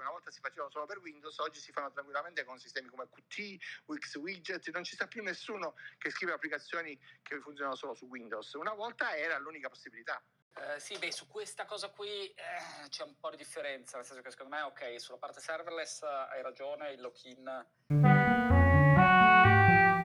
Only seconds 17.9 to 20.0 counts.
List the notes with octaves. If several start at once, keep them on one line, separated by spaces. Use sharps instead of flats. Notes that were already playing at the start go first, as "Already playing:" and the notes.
Already playing: D3
G3 B3
A#3
F2 C#4
D3
F#3 F#4
A3
G#2 G4
F3